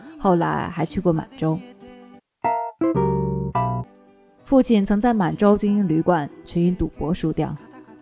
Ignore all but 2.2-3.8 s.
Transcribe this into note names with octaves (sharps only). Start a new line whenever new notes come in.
A#4 E5 F5 A5 A#5
E4 C5
C#2 F#3 G4 A#4
B1 G4 E5 F5 A5 B5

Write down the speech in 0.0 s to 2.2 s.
后来还去过满洲。